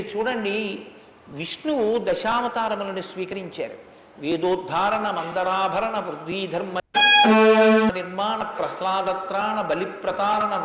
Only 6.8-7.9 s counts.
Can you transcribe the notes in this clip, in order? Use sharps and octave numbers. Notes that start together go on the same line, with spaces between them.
G#5
A3